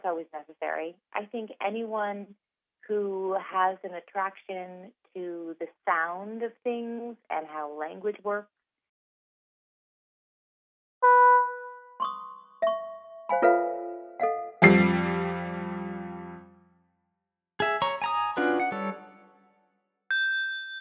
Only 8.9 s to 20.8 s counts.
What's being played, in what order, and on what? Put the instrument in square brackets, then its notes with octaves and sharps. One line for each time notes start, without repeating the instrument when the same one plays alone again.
[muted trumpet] B4
[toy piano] C6 C#6 D#6
E5 C#6
C5 F5 G#5 B5
F4 A4 B4 C#5 E5 F5
A4 D#5 F5 F#5
[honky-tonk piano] F2 G3 C7
[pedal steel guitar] G#4 E5
C#5 A#5 C#6
G#5 A#5 D#6
C#4 D4 F4 F#4 B4
F#5
G3 A4 C#5
[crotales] G6